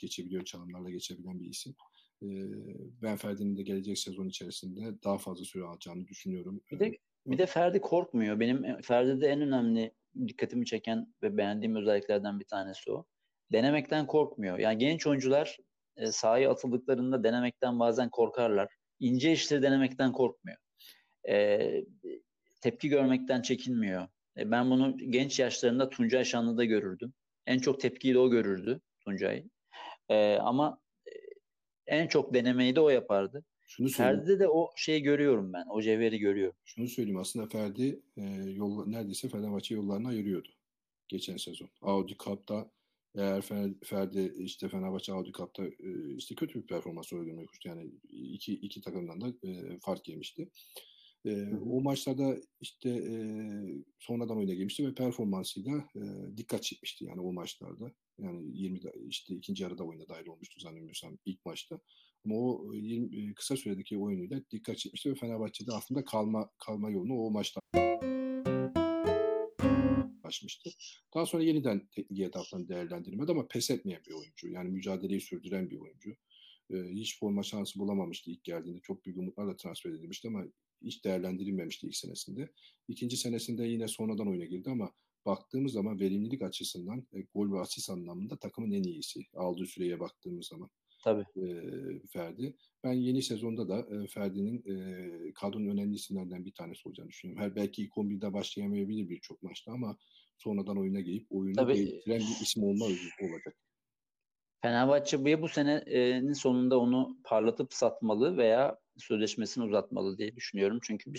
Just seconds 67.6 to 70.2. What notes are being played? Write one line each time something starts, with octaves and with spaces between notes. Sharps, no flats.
F4 C#5
C4
C3 G3 G4
E4
G#4 A4 E5
D2 G#2 C4 C#4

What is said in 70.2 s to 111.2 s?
açmıştı. Daha sonra yeniden teknik etaptan değerlendirmedi ama pes etmeyen bir oyuncu. Yani mücadeleyi sürdüren bir oyuncu. hiç forma şansı bulamamıştı ilk geldiğinde. Çok büyük umutlarla transfer edilmişti ama hiç değerlendirilmemişti ilk senesinde. İkinci senesinde yine sonradan oyuna girdi ama baktığımız zaman verimlilik açısından e, gol ve asist anlamında takımın en iyisi. Aldığı süreye baktığımız zaman. Tabii. E, Ferdi. Ben yeni sezonda da e, Ferdi'nin e, kadronun önemli isimlerden bir tanesi olacağını düşünüyorum. Her belki ilk 11'de başlayamayabilir birçok maçta ama sonradan oyuna gelip oyunu değiştiren bir isim olma olacak. Fenerbahçe bu, bu senenin sonunda onu parlatıp satmalı veya sözleşmesini uzatmalı diye düşünüyorum. Çünkü bir